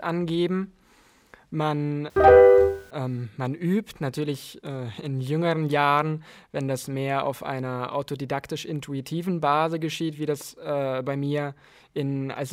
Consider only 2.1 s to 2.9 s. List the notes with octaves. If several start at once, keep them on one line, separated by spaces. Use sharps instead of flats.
G4 B4 D#5 G5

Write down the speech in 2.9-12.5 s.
ähm, man übt natürlich äh, in jüngeren Jahren, wenn das mehr auf einer autodidaktisch-intuitiven Basis geschieht, wie das äh, bei mir, in, als